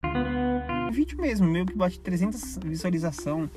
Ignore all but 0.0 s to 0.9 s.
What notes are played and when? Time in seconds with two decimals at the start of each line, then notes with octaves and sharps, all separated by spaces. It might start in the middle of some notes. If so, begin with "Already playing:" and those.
0.03 D2 D3 G#3 F4
0.15 B3
0.25 B3
0.69 B2 B3 D4 F4